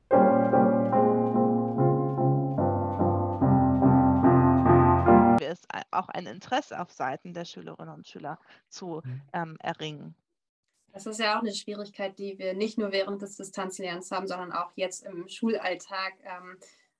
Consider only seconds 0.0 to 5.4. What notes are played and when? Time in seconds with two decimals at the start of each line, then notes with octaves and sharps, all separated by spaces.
0.11 A#2 G3 C#4 G4 C5
0.52 A#2 G3 C#4 G4 C5
0.92 A#2 G#3 C4
1.34 A#2 G#3 C4
1.76 C#3 G#3 C4 F4
2.18 C#3 G#3 C4 F4
2.58 G2 F3 C4
2.99 G2 F3 C4
3.41 F2 C3 G3
3.82 F2 C3 G3
4.23 F2 C3 F3
4.65 F2 C3 F3
5.06 A#2 G3 A#3 F4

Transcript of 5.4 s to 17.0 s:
wir es, auch ein Interesse auf Seiten der Schülerinnen und Schüler zu mhm. ähm, erringen? Das ist ja auch eine Schwierigkeit, die wir nicht nur während des Distanzlernens haben, sondern auch jetzt im Schulalltag. Ähm,